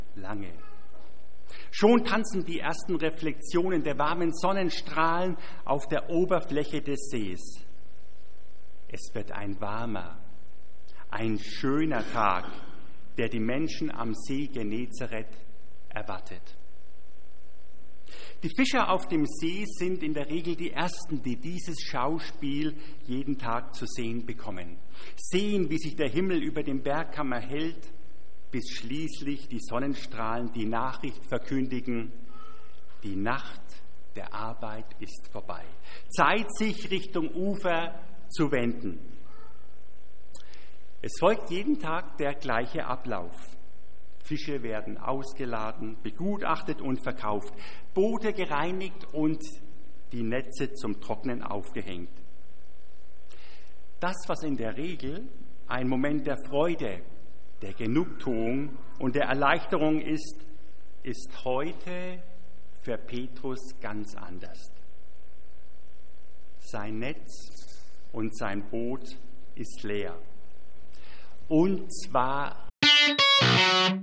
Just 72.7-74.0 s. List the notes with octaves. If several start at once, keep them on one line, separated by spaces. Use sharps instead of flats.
D4
C#5
B1
F#3